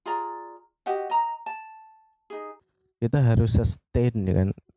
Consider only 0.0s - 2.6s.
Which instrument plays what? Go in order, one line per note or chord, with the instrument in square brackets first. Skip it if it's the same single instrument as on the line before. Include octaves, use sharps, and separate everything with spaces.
[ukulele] F4 G#4 D5 A#5
F#4 G4 D#5 F#5
D#5 A#5
A5
D#4 G#4